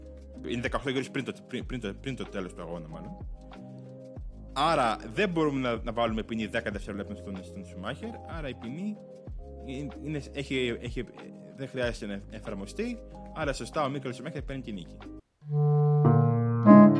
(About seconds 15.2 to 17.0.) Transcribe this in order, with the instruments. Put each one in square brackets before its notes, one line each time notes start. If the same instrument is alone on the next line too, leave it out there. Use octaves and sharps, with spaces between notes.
[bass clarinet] D3
[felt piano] A#2 A#4
[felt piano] A2 D3 [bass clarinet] G#3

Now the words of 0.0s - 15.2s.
Είναι 18 γύρους πριν το, πριν, πριν το, πριν το τέλος του αγώνα, μάλλον. Άρα δεν μπορούμε να, να βάλουμε ποινή 10 δευτερόλεπτα στον, στον Σουμάχερ. Άρα η ποινή είναι, έχει, έχει, δεν χρειάζεται να εφαρμοστεί. Άρα σωστά ο Μίκελ Σουμάχερ παίρνει τη νίκη.